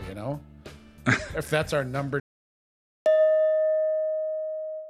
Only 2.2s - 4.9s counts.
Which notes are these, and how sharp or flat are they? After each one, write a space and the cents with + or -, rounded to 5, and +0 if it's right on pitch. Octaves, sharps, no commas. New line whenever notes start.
D#5 +10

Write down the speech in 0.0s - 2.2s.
you know? if that's our number